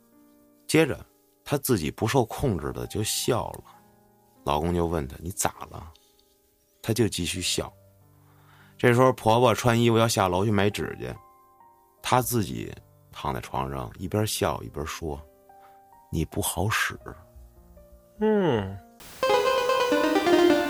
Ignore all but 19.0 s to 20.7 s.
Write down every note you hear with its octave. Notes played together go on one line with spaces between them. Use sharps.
C5
G#4
B4
C5
B4
C5
B4
D4
D#4
G4
F4
D#4
F4
D4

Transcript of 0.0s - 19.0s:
接着，她自己不受控制的就笑了，老公就问她：“你咋了？”她就继续笑。这时候，婆婆穿衣服要下楼去买纸去，她自己躺在床上，一边笑一边说：“你不好使。”嗯，